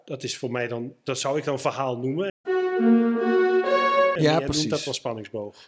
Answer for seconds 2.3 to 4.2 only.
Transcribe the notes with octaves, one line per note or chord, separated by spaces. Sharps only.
F#4
A#3
F#4
C#5